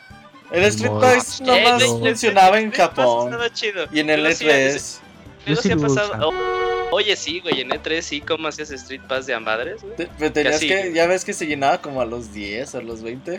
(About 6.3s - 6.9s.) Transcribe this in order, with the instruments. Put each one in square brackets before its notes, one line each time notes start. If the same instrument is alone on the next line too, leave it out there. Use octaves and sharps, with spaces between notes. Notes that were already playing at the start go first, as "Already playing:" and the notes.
Already playing: [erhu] F#4
[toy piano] A#4
A#4